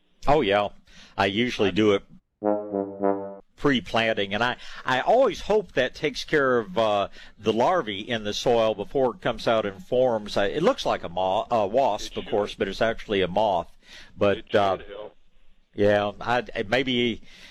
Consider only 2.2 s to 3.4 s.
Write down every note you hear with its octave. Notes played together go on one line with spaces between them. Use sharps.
G#2
G2
G2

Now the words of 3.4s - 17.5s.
pre-planting, and I I always hope that takes care of uh, the larvae in the soil before it comes out and forms. I, it looks like a moth, a wasp, of course, but it's actually a moth. But uh, yeah, I maybe.